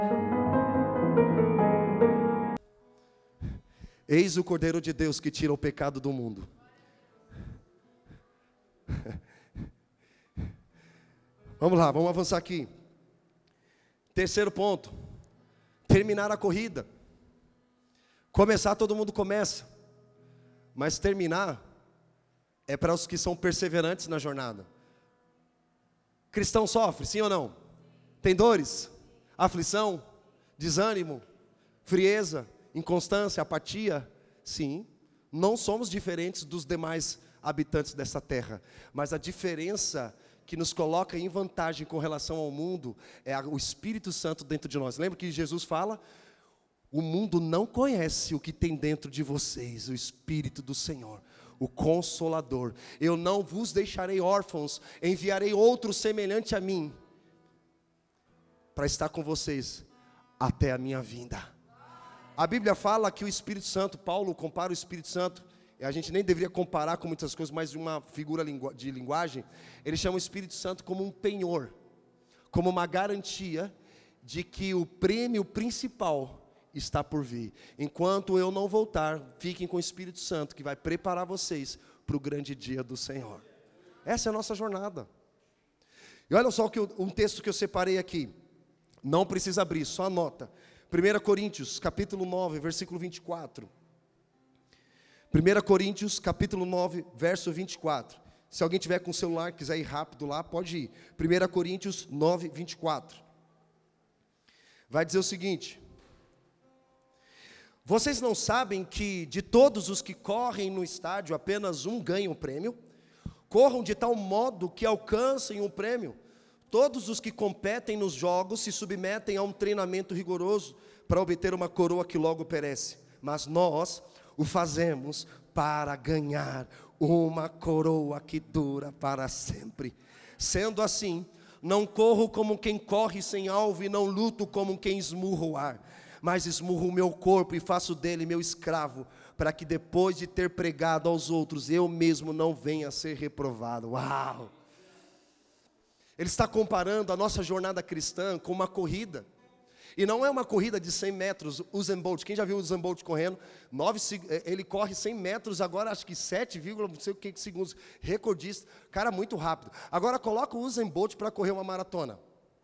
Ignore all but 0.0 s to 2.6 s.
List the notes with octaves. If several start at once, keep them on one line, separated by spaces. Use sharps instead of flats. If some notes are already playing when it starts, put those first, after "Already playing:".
Already playing: G3 G#3 G#4
A#3 A#4
G#2
B3 B4
G#1
C4 C5
G#1 C4 C5
B3 B4
E3
A#3 A#4
E3
A3 A4
G3 G#3 G#4
G3
A#3 A#4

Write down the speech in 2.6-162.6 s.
Eis o Cordeiro de Deus que tira o pecado do mundo. Vamos lá, vamos avançar aqui. Terceiro ponto: terminar a corrida. Começar, todo mundo começa, mas terminar é para os que são perseverantes na jornada. Cristão sofre, sim ou não? Tem dores, aflição, desânimo, frieza, inconstância, apatia? Sim. Não somos diferentes dos demais habitantes dessa terra, mas a diferença que nos coloca em vantagem com relação ao mundo é o Espírito Santo dentro de nós. Lembra que Jesus fala: o mundo não conhece o que tem dentro de vocês, o Espírito do Senhor, o Consolador. Eu não vos deixarei órfãos, enviarei outro semelhante a mim, para estar com vocês até a minha vinda. A Bíblia fala que o Espírito Santo, Paulo compara o Espírito Santo, e a gente nem deveria comparar com muitas coisas, mas uma figura de linguagem, ele chama o Espírito Santo como um penhor, como uma garantia de que o prêmio principal está por vir. Enquanto eu não voltar, fiquem com o Espírito Santo, que vai preparar vocês para o grande dia do Senhor. Essa é a nossa jornada. E olha só que um texto que eu separei aqui. Não precisa abrir, só anota. 1 Coríntios, capítulo 9, versículo 24. 1 Coríntios, capítulo 9, verso 24. Se alguém tiver com o celular, quiser ir rápido lá, pode ir. 1 Coríntios 9, 24. Vai dizer o seguinte: vocês não sabem que de todos os que correm no estádio, apenas um ganha um prêmio? Corram de tal modo que alcancem um prêmio. Todos os que competem nos jogos se submetem a um treinamento rigoroso para obter uma coroa que logo perece. Mas nós o fazemos para ganhar uma coroa que dura para sempre. Sendo assim, não corro como quem corre sem alvo e não luto como quem esmurra o ar mas esmurro o meu corpo e faço dele meu escravo, para que depois de ter pregado aos outros, eu mesmo não venha a ser reprovado. Uau! Ele está comparando a nossa jornada cristã com uma corrida. E não é uma corrida de 100 metros, o Usain Bolt. Quem já viu o Usain Bolt correndo? 9, eh, ele corre 100 metros, agora acho que 7, não sei o que segundos. Recordista. Cara, muito rápido. Agora coloca o Usain Bolt para correr uma maratona.